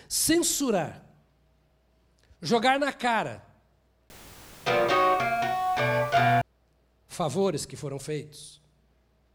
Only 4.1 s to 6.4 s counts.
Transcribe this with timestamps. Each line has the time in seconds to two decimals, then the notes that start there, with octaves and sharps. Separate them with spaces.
4.66 A#2 F3 G3 B3
4.89 D#4 F#4 G4 C#5
5.20 A#3
5.42 F#4
5.77 B2 A3 D5
6.12 B2 G#3 F5 F#5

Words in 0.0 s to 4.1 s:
Censurar. Jogar na cara